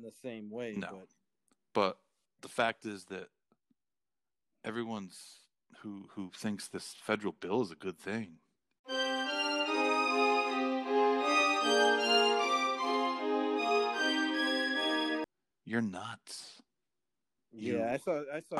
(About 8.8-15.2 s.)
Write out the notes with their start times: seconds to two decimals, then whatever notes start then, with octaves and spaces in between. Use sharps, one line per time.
8.90 C4 G4 G6
9.29 D4 G4 F6
9.68 C4 D#4 G#4 D#6
10.06 C4 F4 G#4
10.46 C4 G4
10.85 C4 F4 G#4
11.23 D4 G4 D#6
11.63 A#3 D4 G#4 G6
12.02 A#3 F4 G#4 F6
12.41 C4 G4 D6
12.80 C4 F4 G#4 C6
13.18 C4 D#4 G#4
13.57 A#3 F4 G#4 D#6
13.97 C4 D#4 G4 G6
14.35 C4 G4 G#6
14.74 A#3 D#4 G4 G#6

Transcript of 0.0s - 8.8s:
in the same way, No. but But the fact is that everyone's who who thinks this federal bill is a good thing.